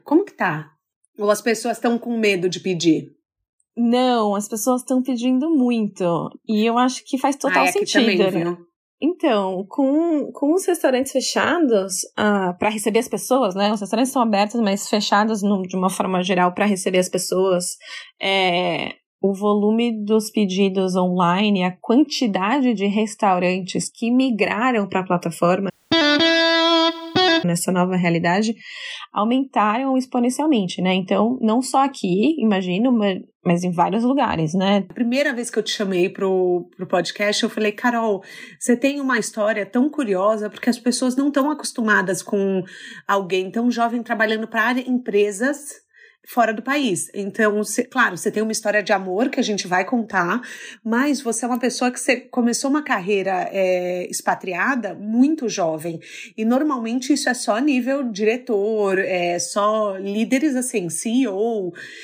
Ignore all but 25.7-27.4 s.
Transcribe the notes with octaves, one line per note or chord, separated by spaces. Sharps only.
E4
D4
E4
F#4
E4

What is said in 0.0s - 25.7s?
Como que tá? Ou as pessoas estão com medo de pedir? Não, as pessoas estão pedindo muito. E eu acho que faz total ah, sentido. Também, né? Então, com, com os restaurantes fechados, ah, para receber as pessoas, né? Os restaurantes estão abertos, mas fechados no, de uma forma geral para receber as pessoas. É, o volume dos pedidos online, a quantidade de restaurantes que migraram para a plataforma